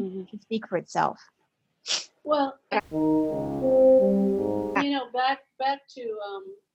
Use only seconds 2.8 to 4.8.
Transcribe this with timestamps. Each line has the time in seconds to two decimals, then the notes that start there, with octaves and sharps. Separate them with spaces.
2.93 D#3
3.30 C#2
3.62 C4
4.00 G3
4.37 G#2